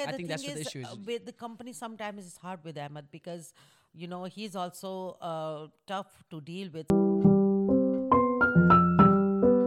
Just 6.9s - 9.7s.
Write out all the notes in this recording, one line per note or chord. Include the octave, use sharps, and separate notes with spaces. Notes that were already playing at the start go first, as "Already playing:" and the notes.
Already playing: E3 G3
G3
C4
B3 C6
F6
F2
E6
G3 E6
B3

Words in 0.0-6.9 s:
Okay, I think that's thing what the is, issue is. uh, with the company, sometimes it's hard with Ahmed because you know he's also uh, tough to deal with.